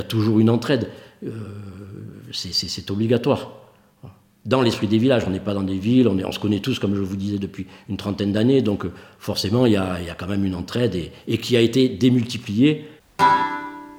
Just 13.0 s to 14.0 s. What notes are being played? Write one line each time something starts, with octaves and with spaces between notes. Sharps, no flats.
G3 D4 E4